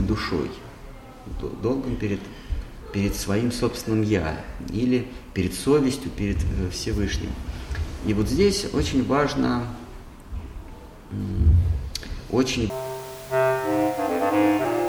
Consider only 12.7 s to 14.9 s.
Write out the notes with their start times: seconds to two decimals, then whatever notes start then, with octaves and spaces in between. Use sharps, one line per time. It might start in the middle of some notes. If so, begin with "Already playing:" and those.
Already playing: C3
13.30 C3
13.64 G#2
13.98 G2
14.09 F2
14.20 G2
14.31 G#2
14.59 C3
14.65 A#2